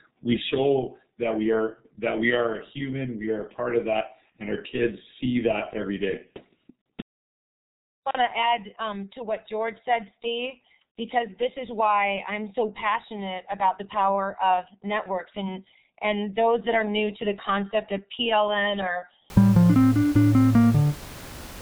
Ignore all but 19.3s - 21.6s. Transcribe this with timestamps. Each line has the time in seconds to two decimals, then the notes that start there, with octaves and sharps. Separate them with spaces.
19.37 A2 G3
19.56 F3
19.69 D4
19.76 C4
19.96 D4
20.15 A2 D4
20.35 C4
20.55 A#3
20.74 D3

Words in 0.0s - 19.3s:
we show that we are that we are a human, we are a part of that, and our kids see that every day. I want to add um, to what George said, Steve, because this is why I'm so passionate about the power of networks and and those that are new to the concept of PLN or